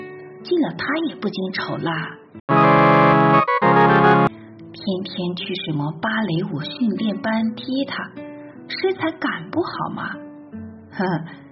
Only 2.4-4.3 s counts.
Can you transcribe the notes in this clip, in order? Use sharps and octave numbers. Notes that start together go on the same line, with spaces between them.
C#3 E3 G#3
D#5
C5 D5
C#5 D#5
B4 C#5
C#3 F3 G#3 A#4 C5
G#4 A#4
G4 A4
F#4 G#4